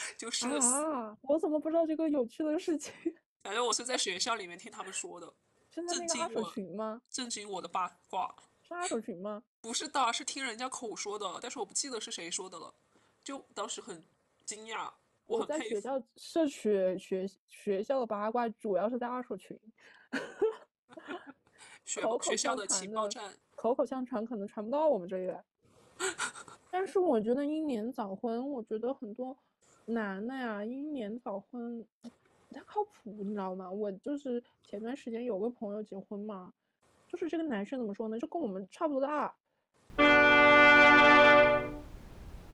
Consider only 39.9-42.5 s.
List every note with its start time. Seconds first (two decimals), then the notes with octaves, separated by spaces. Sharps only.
39.98 B2 D3 D4